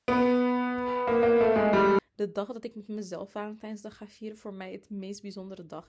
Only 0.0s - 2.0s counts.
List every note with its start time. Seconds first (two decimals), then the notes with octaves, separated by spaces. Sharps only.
0.08 B3
1.07 A#3
1.23 A#3
1.41 A3
1.56 G#3
1.73 G3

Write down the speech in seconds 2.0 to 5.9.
de dag dat ik met mezelf Valentijnsdag ga vieren voor mij het meest bijzondere dag